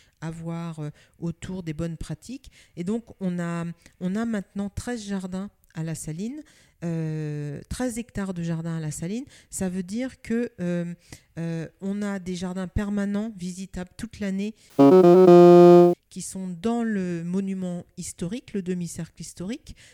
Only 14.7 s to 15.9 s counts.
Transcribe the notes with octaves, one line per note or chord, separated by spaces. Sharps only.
C#3
F#3
F3
F#3
F3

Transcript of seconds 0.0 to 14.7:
avoir euh, autour des bonnes pratiques. Et donc, on a, on a maintenant 13 jardins à la saline, 13 euh, hectares de jardin à la saline, ça veut dire que euh, euh, on a des jardins permanents visitables toute l'année